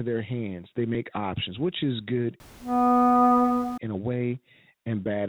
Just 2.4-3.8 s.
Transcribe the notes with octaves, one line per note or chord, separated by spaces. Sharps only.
B3